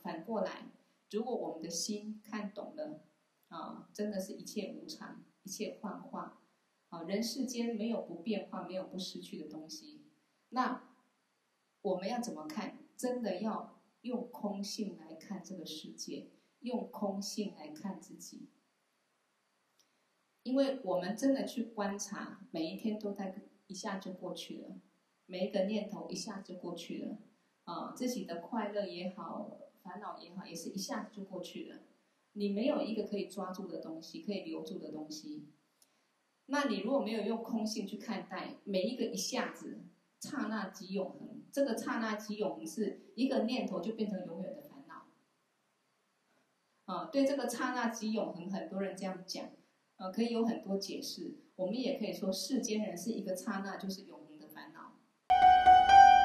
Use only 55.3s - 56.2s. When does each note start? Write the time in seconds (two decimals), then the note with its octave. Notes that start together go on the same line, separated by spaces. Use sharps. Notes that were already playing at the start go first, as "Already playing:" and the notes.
Already playing: F#5 G5
55.42 F#5
55.66 F#5
55.89 G5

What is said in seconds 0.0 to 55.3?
反过来，如果我们的心看懂了，啊，真的是一切无常。一切幻化，啊，人世间没有不变化，没有不失去的东西。那我们要怎么看？真的要用空性来看这个世界，用空性来看自己。因为我们真的去观察，每一天都在一下就过去了，每一个念头一下就过去了，啊，自己的快乐也好，烦恼也好，也是一下子就过去了。你没有一个可以抓住的东西，可以留住的东西。那你如果没有用空性去看待每一个一下子，刹那即永恒，这个刹那即永恒是一个念头就变成永远的烦恼。啊，对这个刹那即永恒，很多人这样讲，呃，可以有很多解释。我们也可以说，世间人是一个刹那就是永恒的烦恼。